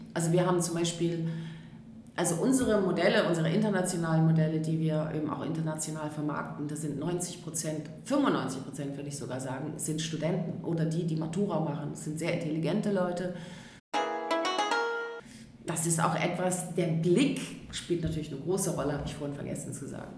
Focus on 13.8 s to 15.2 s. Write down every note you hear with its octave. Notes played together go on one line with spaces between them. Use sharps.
C#3 E3 A#3 G#4
E4
F#4
G#4
A#4